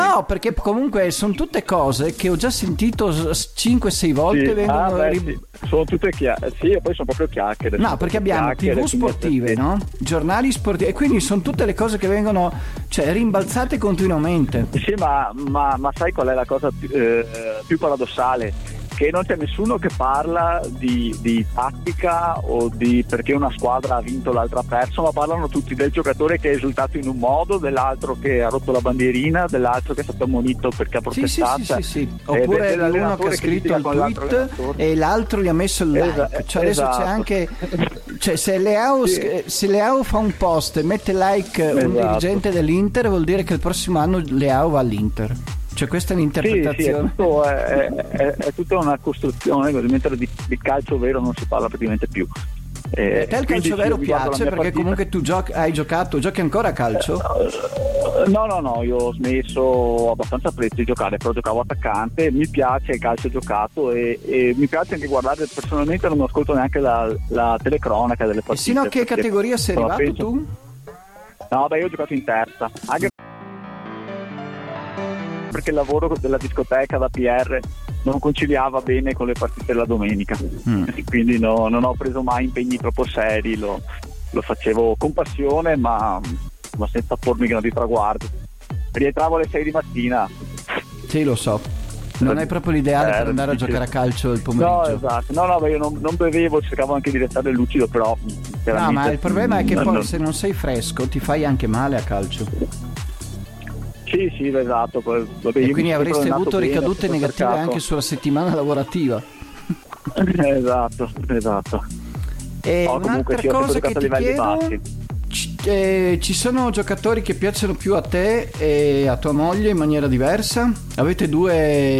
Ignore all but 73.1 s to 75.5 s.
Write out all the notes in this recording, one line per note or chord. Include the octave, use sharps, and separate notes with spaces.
A1
G3
A1
A2
G3 D5
D3
F5
A1
E5
G2
G3 D5
E3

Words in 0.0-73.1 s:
No, perché comunque sono tutte cose che ho già sentito 5-6 volte. Sì. Vengono ah, beh, ri... sì. Sono tutte chiacchiere, sì, e poi sono proprio chiacchiere. No, perché abbiamo tv sportive, no? Giornali sportivi, e quindi sono tutte le cose che vengono cioè, rimbalzate continuamente. Sì, ma, ma, ma sai qual è la cosa più, eh, più paradossale? Che non c'è nessuno che parla di, di, tattica o di perché una squadra ha vinto l'altra ha perso, ma parlano tutti del giocatore che è esultato in un modo, dell'altro che ha rotto la bandierina, dell'altro che è stato ammonito perché ha protestato. Sì, sì, sì, sì. Oppure l'uno che ha scritto il tweet e l'altro gli ha messo il like. Esa- cioè adesso esatto. c'è anche cioè, se, Leao, sì. se Leao fa un post e mette like esatto. un dirigente dell'Inter, vuol dire che il prossimo anno Leao va all'Inter. Cioè questa è l'interpretazione. Sì, sì, è, è, è, è, tutta una costruzione, mentre di, di, calcio vero non si parla praticamente più. Eh, a te il calcio vero piace perché partita. comunque tu giochi, hai giocato, giochi ancora a calcio? Eh, no, no, no, io ho smesso abbastanza presto di giocare, però giocavo attaccante, mi piace il calcio giocato e, e mi piace anche guardare, personalmente non ascolto neanche la, la telecronaca delle partite. E sino a che categoria sei arrivato penso... tu? No, beh, io ho giocato in terza, anche mm.